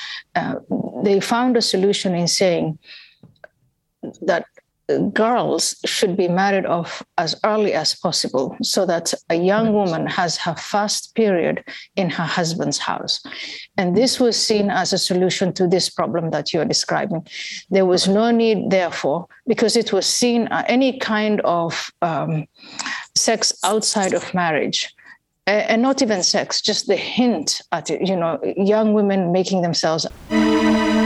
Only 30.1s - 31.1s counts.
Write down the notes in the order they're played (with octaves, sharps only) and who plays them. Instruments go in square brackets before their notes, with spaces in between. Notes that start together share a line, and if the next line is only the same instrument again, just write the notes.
[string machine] A3 D#4 B5